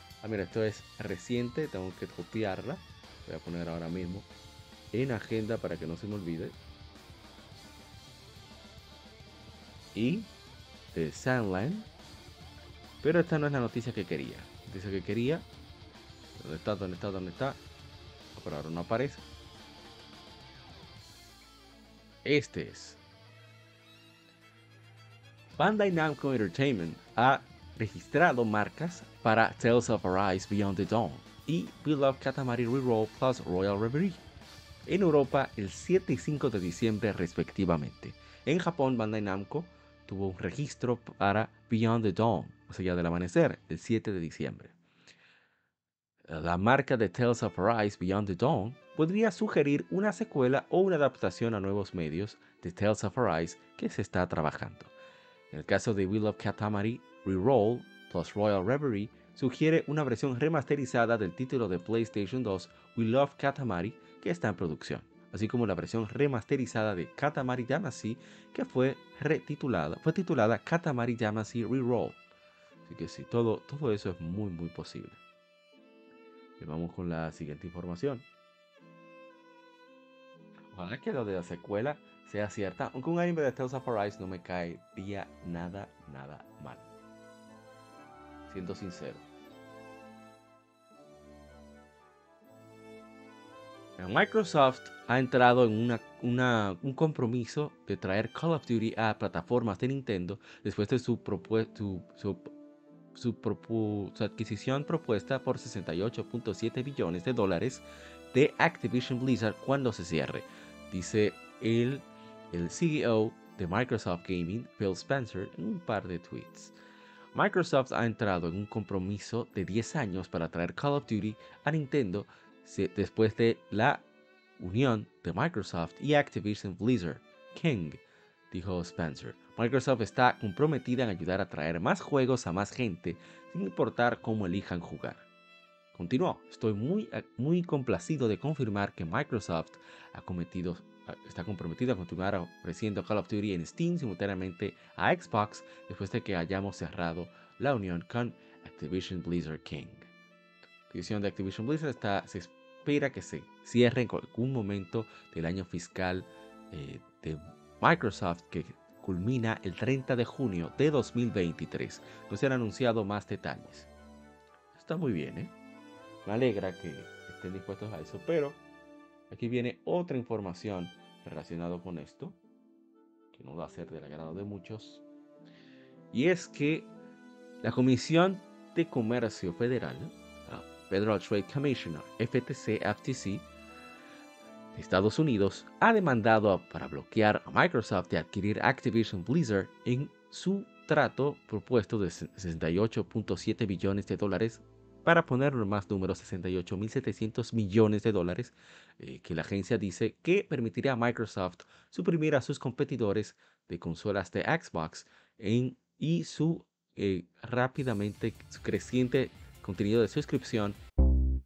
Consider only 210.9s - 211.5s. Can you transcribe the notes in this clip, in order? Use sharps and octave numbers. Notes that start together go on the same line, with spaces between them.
C2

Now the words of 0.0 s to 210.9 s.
Ah, mira, esto es reciente, tengo que copiarla. Voy a poner ahora mismo en agenda para que no se me olvide. Y de Sandland pero esta no es la noticia que quería. Dice que quería. ¿Dónde está? ¿Dónde está? ¿Dónde está? Por ahora no aparece. Este es. Bandai Namco Entertainment ha registrado marcas para Tales of Arise Beyond the Dawn y Love Katamari Reroll plus Royal Reverie. En Europa el 7 y 5 de diciembre respectivamente. En Japón Bandai Namco tuvo un registro para Beyond the Dawn, o sea, del amanecer, el 7 de diciembre. La marca de Tales of Arise Beyond the Dawn podría sugerir una secuela o una adaptación a nuevos medios de Tales of Arise que se está trabajando. En el caso de Will of Katamari Reroll plus Royal Reverie, sugiere una versión remasterizada del título de PlayStation 2 We Love Katamari que está en producción así como la versión remasterizada de Katamari Damacy, que fue retitulada, fue titulada Katamari Damacy Reroll. Así que sí, todo, todo eso es muy, muy posible. Vamos con la siguiente información. Ojalá que lo de la secuela sea cierta, aunque un anime de Tales of Arise no me caería nada, nada mal. Siendo sincero. Microsoft ha entrado en un compromiso de traer Call of Duty a plataformas de Nintendo después de su, su, adquisición propuesta por 68.7 billones de dólares de Activision Blizzard cuando se cierre, dice el, CEO de Microsoft Gaming, Phil Spencer, en un par de tweets. Microsoft ha entrado en un compromiso de 10 años para traer Call of Duty a Nintendo después de la unión de Microsoft y Activision Blizzard, King, dijo Spencer. Microsoft está comprometida en ayudar a traer más juegos a más gente, sin importar cómo elijan jugar. Continuó, estoy muy, muy complacido de confirmar que Microsoft ha cometido, está comprometido a continuar ofreciendo Call of Duty en Steam simultáneamente a Xbox después de que hayamos cerrado la unión con Activision Blizzard King. La división de Activision Blizzard está, se espera que se cierre en algún momento del año fiscal eh, de Microsoft que culmina el 30 de junio de 2023. No se han anunciado más detalles. Está muy bien, ¿eh? Me alegra que estén dispuestos a eso, pero aquí viene otra información relacionada con esto, que no va a ser del agrado de muchos, y es que la Comisión de Comercio Federal Federal Trade Commissioner, FTC, FTC, de Estados Unidos, ha demandado para bloquear a Microsoft de adquirir Activision Blizzard en su trato propuesto de 68.7 billones de dólares para poner más números 68.700 millones de dólares eh, que la agencia dice que permitirá a Microsoft suprimir a sus competidores de consolas de Xbox en, y su eh, rápidamente creciente contenido de suscripción